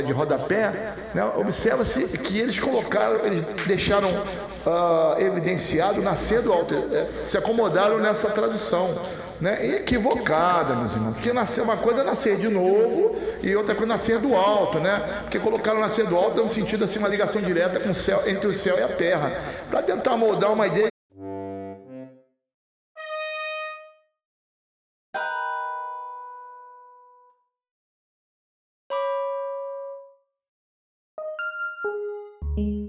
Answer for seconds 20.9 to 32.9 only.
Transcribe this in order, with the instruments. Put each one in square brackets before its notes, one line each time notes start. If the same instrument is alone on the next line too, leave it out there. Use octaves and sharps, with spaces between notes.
[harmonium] G2
C3
[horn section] D#5
[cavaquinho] A#4 B4 D#5 G5
[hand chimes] C#5 B5 D6
[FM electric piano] D#5
F6
G#4
D2
G#3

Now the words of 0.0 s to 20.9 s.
de rodapé, né, observa-se que eles colocaram, eles deixaram uh, evidenciado nascer do alto, é, se acomodaram nessa tradução né? equivocada, meus irmãos. Porque nascer uma coisa é nascer de novo e outra coisa é nascer do alto, né? Porque colocaram nascer do alto é um sentido assim, uma ligação direta com o céu, entre o céu e a terra, para tentar moldar uma ideia